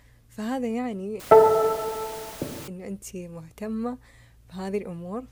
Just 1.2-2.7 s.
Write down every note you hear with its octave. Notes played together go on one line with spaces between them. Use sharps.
A4 E5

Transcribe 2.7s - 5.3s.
إنه أنت مهتمة بهذه الأمور